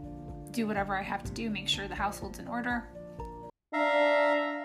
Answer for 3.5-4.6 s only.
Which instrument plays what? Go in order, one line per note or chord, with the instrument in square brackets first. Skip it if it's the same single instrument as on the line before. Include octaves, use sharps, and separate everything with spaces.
[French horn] D4 [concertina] E5 F5 A#5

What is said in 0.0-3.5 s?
do whatever I have to do, make sure the household's in order